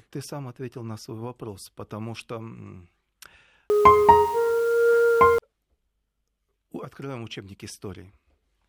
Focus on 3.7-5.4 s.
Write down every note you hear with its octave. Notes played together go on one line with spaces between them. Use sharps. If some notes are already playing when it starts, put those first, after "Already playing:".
Already playing: G#4
C6
A#5
A#4
C6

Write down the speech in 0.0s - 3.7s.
Ты сам ответил на свой вопрос, потому что